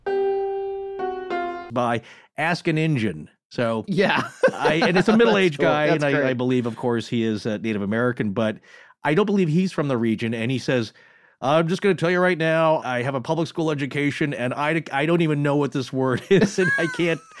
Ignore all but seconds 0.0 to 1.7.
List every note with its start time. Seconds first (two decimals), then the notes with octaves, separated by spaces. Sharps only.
0.06 G4
0.99 F#4
1.30 F4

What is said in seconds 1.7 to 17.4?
by Ask an Injun. So Yeah. I, and it's a middle-aged That's cool. guy, That's and I. I believe, of course, he is uh, Native American, but I don't believe he's from the region. And he says, "I'm just going to tell you right now, I have a public school education, and I, I don't even know what this word is, and I can't